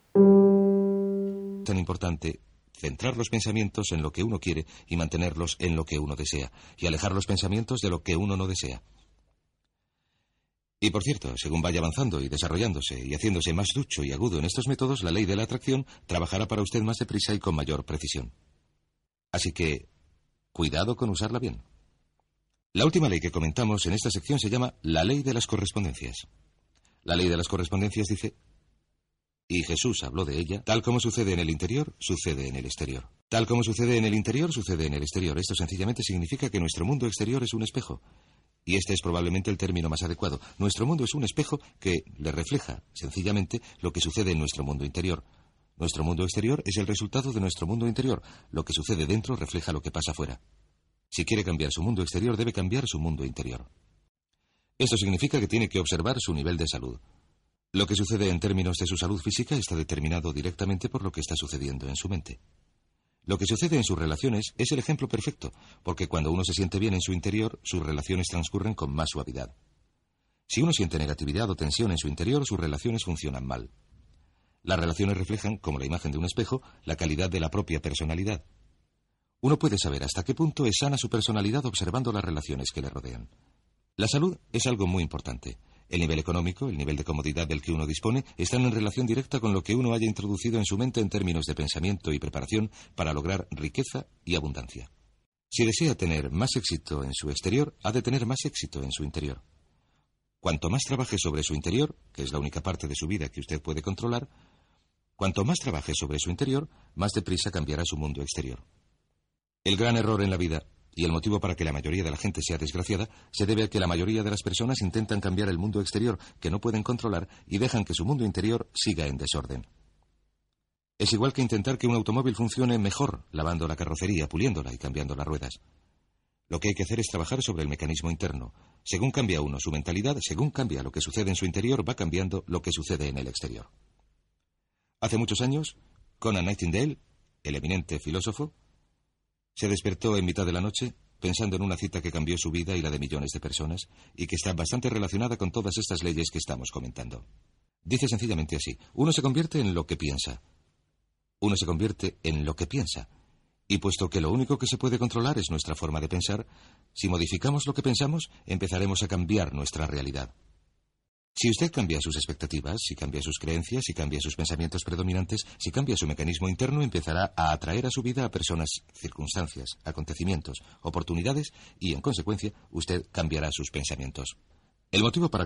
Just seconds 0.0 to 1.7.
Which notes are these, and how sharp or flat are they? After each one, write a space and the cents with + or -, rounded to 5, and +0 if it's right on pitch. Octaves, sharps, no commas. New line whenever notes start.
G3 +10